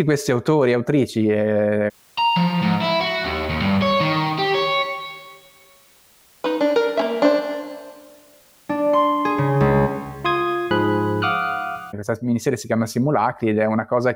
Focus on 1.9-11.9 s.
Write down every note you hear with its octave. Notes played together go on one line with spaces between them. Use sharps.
A#5
F3
G#2
E4
F#4
D#2
D#2
G2
C#5
D#3
G4
C#5
D#4 B4
D4
A#4
A#3 C#4 E5
D4 C5
D4
C6
G#4
C#3
C#2
F4 C6 D#6 G#6
G#2 F3 G#4 B5 F#6
F5 F#5 D6 D#6 F6 F#6